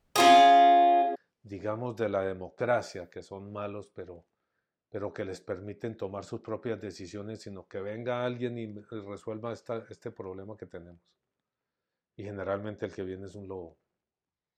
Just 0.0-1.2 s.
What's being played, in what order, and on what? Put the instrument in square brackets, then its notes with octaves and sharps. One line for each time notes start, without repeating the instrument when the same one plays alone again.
[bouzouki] C#4 F4 G#4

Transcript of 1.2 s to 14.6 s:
digamos, de la democracia, que son malos, pero, pero que les permiten tomar sus propias decisiones, sino que venga alguien y resuelva este problema que tenemos y generalmente el que viene es un lobo.